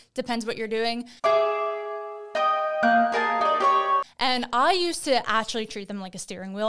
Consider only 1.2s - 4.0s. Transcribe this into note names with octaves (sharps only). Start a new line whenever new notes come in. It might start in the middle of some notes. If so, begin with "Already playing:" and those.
G#4 E5 D6
D#5 G5 D#6
A#3 F#6 G6
G#4 A#4 G#5 A5
D#4 D5
G4 C#5 C#6